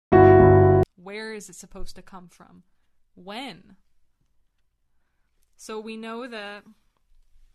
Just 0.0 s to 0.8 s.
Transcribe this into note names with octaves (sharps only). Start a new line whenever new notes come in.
G1 E4 F#4
G1